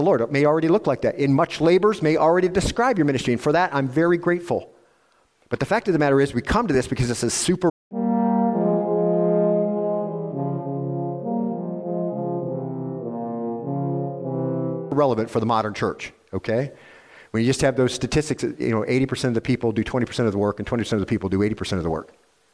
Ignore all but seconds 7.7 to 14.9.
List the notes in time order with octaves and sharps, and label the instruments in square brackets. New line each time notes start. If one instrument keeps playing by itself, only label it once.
[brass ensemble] G3 A#3
F3 G#3
F3 G#3
F3 G#3
E3 G3
C#3 F3
C#3 F3
G3 A#3
F3 G#3
F3 G#3
C#3 F3
C3 E3
A#2
C#3 F3
C3 E3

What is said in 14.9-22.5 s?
relevant for the modern church, okay? When you just have those statistics, you know, 80% of the people do 20% of the work and 20% of the people do 80% of the work.